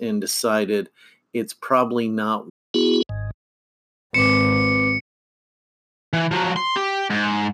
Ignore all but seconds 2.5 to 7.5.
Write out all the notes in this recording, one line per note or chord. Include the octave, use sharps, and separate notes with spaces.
B3 E4 F#4 G#4
G#1 G#2
G#1 C4 B4 D6 C#7
E3
F3 F#3
C6
G4
G#2